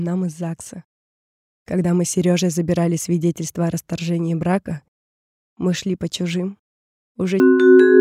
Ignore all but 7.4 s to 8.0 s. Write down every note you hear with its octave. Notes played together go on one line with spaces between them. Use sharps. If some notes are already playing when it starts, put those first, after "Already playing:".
Already playing: C4 F#4
F#4
G#4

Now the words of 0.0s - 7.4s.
нам из ЗАГСа. Когда мы с Сережей забирали свидетельство о расторжении брака, мы шли по чужим, уже